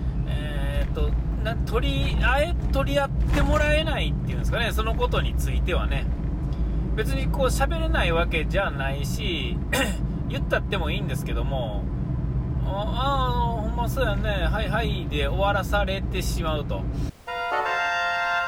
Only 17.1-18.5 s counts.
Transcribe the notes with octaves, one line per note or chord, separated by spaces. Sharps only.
B4 F5 A#5
D4 F#4 A4 D#5
C5 F5 A5 A#5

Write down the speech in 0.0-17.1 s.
えー、っと、な取り、あえ、取り合ってもらえないっていうんですかね、そのことについてはね。別にこう喋れないわけじゃないし、言ったってもいいんですけども、ああ、ほんまそうやね、はいはいで終わらされてしまうと。